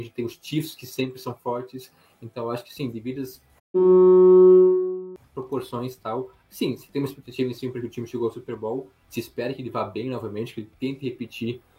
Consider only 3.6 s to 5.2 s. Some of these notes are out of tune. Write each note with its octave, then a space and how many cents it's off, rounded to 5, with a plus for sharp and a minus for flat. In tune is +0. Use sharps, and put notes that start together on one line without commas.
F#3 -10